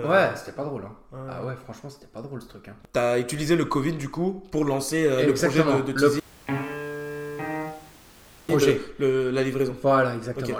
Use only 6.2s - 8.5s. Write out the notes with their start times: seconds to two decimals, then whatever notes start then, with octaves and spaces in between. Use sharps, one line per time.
6.49 C#3
6.56 D3
7.39 D#3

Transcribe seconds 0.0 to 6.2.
euh. Ouais, c'était pas drôle. Hein. Ouais. Ah ouais, franchement, c'était pas drôle ce truc. Hein. T'as utilisé le Covid du coup pour lancer euh, le projet de, de le Tizi,